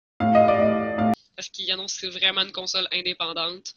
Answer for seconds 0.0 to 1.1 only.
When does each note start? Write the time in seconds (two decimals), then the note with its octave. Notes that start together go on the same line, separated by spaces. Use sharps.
0.20 A2 F5
0.35 D#5
0.48 D5
0.59 A2 D#5
0.98 A2 F5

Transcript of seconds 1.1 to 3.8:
Parce qu'ils annoncent que c'est vraiment une console indépendante.